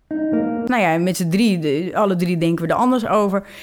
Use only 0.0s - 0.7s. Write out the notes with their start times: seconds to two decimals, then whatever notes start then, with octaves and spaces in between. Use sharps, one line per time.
0.11 D#4
0.33 A#3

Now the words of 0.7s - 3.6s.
Nou ja, met z'n drie, de- alle drie denken we er anders over.